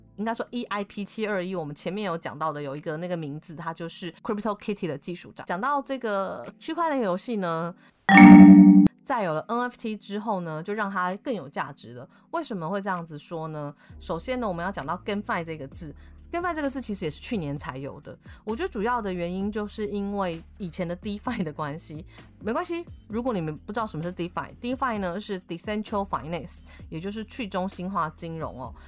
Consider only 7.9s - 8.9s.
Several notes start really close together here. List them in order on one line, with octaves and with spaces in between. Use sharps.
G3 F#3 D4 A#3